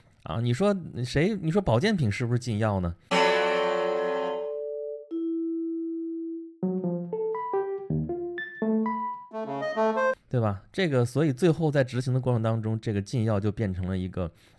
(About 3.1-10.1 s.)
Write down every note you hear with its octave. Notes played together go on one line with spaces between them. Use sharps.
F2 F#3 C4 A4 D5
E4
F#3
F3
A4
B5
G4
D#2
F4
A6
A3
B5
A3
C#3
D#5
A3
C5